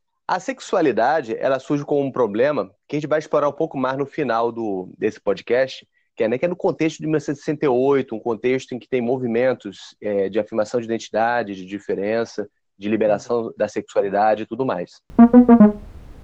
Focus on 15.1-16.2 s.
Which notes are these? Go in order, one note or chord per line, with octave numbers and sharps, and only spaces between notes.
A#3
B3
A#3
G#3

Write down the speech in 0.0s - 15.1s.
a sexualidade, ela surge como um problema que a gente vai explorar um pouco mais no final do, desse podcast, que é, né, que é no contexto de 1968, um contexto em que tem movimentos é, de afirmação de identidade, de diferença, de liberação da sexualidade e tudo mais.